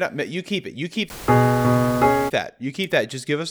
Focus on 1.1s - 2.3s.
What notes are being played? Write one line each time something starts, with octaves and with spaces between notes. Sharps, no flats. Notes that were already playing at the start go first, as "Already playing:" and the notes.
B2 G#4
B2
C#4 G#4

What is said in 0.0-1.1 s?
not. You keep it. You keep